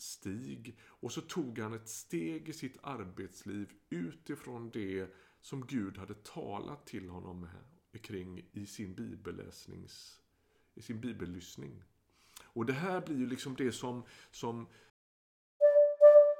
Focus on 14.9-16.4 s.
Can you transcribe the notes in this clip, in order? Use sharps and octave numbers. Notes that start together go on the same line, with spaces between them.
D5
D5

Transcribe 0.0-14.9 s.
stig och så tog han ett steg i sitt arbetsliv utifrån det som Gud hade talat till honom med, kring i sin bibelläsnings i sin bibellyssning. Och det här blir ju liksom det som, som